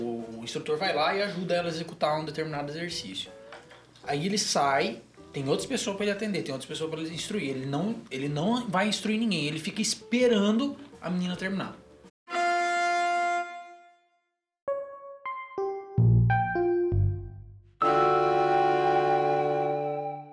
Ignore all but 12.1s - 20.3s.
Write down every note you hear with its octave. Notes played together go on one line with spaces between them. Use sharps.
F4 F5
C#5
C6
G4
A#1
G5
F4
G1
D3 F4 F#4 G5 E6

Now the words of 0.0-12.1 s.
o- instrutor vai lá e ajuda ela a executar um determinado exercício. Aí ele sai, tem outras pessoas para ele atender, tem outras pessoas para ele instruir. Ele não, ele não vai instruir ninguém, ele fica esperando a menina terminar.